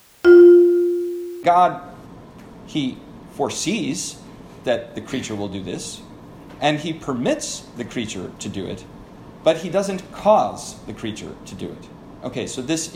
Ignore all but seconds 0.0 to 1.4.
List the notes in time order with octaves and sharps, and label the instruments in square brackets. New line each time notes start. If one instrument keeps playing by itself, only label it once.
[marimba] F4